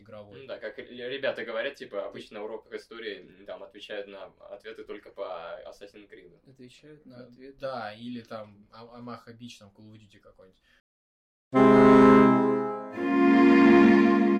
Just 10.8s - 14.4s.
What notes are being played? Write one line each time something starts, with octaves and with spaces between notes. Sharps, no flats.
C3 G#3 C4 E4
G#3 A#3 C#4 F4